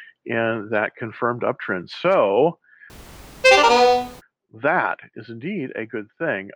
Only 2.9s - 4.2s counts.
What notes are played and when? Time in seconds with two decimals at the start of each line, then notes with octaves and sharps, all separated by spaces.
3.45 C5
3.51 G4
3.57 D4
3.63 A#4
3.69 B3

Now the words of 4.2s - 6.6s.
that is indeed a good thing.